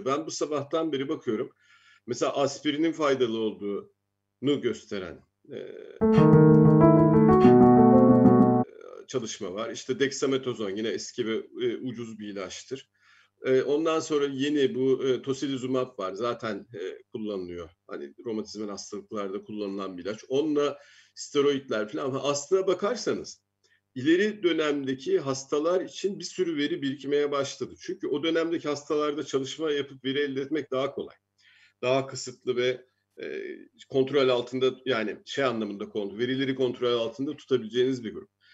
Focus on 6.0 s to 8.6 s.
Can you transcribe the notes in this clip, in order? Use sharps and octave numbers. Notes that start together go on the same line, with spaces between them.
A3
D#3
D#3
A3
D#3
E4
E4
A3
F#4
B2
B2
A3
C4
B2
B2
B2